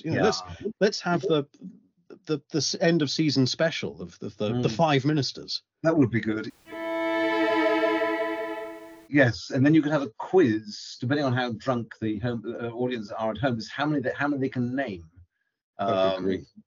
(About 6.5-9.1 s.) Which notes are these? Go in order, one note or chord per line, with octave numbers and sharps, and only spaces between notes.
E4 A4